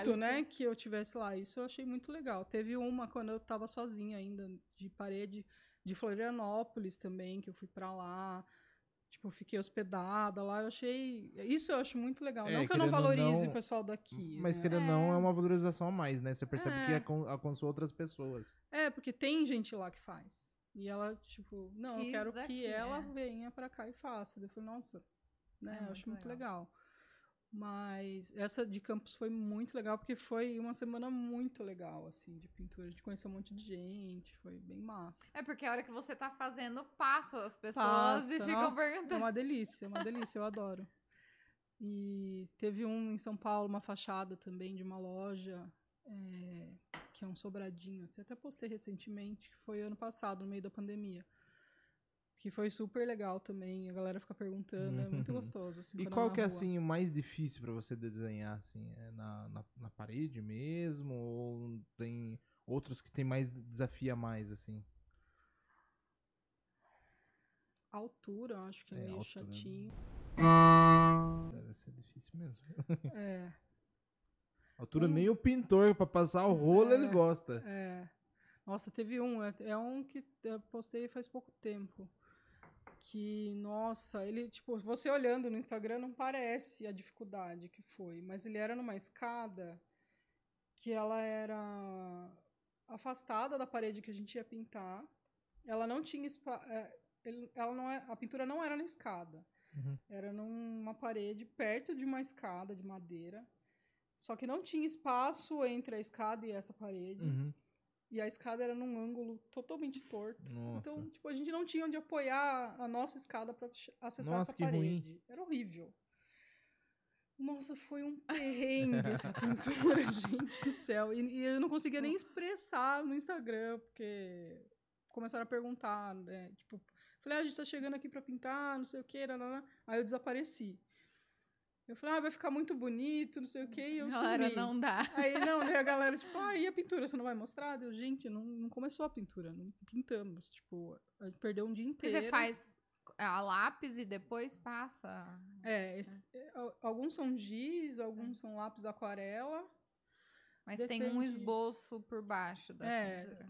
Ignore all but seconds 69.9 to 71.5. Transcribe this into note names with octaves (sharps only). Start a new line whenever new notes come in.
E3